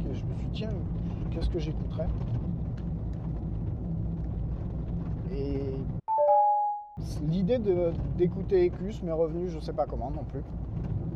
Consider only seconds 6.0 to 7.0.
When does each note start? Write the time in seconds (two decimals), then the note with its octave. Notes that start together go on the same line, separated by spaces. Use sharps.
6.08 A5
6.18 D5
6.28 G#5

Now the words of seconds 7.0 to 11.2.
l'idée d'écouter Ecus m'est revenue, je ne sais pas comment non plus.